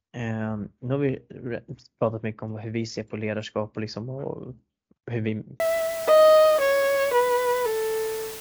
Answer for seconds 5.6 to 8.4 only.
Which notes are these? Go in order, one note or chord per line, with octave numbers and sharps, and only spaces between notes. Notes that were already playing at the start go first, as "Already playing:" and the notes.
Already playing: E5
D#5
C#5
B4
A4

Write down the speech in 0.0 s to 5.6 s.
Eh, nu har vi pratat mycket om hur vi ser på ledarskap och, liksom, och hur vi,